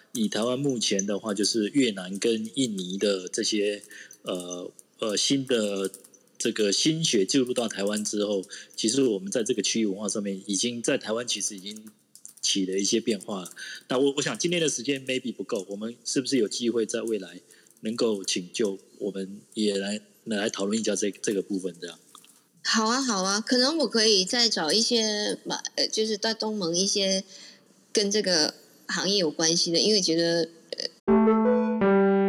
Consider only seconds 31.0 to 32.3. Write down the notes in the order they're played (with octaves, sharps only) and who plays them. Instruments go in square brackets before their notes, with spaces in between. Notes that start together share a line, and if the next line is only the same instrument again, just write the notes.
[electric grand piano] A3 [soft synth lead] G4
[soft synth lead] A4
B4
[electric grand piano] G3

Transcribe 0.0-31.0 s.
以台湾目前的话，就是越南跟印尼的这些呃呃新的这个心血进入到台湾之后，其实我们在这个区域文化上面，已经在台湾其实已经起了一些变化。那我我想今天的时间 maybe 不够，我们是不是有机会在未来 能够请就我们也来来讨论一下这这个部分这样？好啊，好啊，可能我可以再找一些，呃，就是在东盟一些跟这个行业有关系的，因为觉得呃